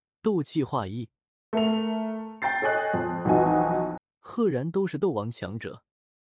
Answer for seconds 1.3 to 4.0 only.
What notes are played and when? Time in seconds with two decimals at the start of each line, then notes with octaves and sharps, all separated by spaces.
1.53 A3 A#4 F7
2.42 G5 G6 A6 C7
2.62 A4 C#5 D#5 G#5 F#6
2.94 F2
3.25 B1 F2 E3 D#4 F#4 G#5